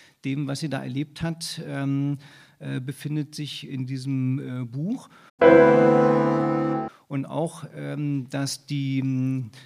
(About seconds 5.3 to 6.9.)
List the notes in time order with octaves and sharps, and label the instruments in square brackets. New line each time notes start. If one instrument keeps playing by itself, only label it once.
[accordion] D2 E3 C4 [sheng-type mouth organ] B3 [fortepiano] E4 B4 C5